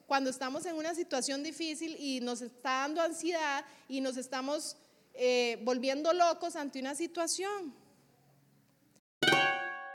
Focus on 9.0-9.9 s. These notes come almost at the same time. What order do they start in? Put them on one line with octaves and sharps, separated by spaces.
F#5 G5 C#5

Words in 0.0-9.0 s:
cuando estamos en una situación difícil y nos está dando ansiedad y nos estamos eh, volviendo locos ante una situación?